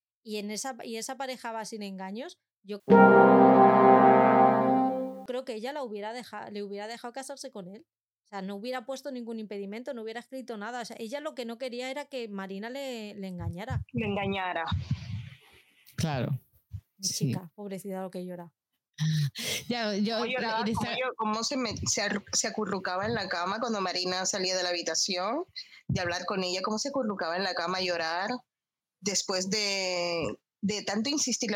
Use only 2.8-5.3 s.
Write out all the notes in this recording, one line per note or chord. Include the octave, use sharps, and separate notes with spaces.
C3 E3 G3 G#3 A#3 C4 G4 A#4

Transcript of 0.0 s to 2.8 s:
y, en esa, y esa pareja va sin engaños, yo